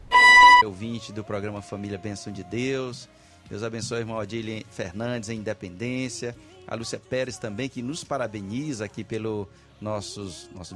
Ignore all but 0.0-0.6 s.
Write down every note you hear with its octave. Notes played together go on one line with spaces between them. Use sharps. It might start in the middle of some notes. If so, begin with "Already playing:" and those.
B5